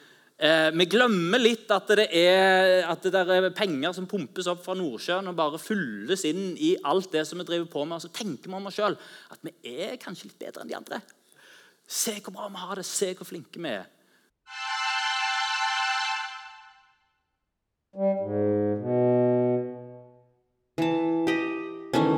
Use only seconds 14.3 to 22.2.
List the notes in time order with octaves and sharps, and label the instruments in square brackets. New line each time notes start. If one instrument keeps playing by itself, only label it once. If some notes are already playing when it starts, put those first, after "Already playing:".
[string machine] G5 A5 C6 E6 F#6
[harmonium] G3
G#2
B2
[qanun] E3 A5
G4 D#5
D#3 E3 A3 C#4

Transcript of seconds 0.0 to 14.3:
Eh, vi glemmer litt at det, er, at det er penger som pumpes opp fra Nordsjøen og bare fylles inn i alt det som vi driver på med. Og så tenker vi om oss sjøl at vi er kanskje litt bedre enn de andre. Se hvor bra vi har det, se hvor flinke vi er.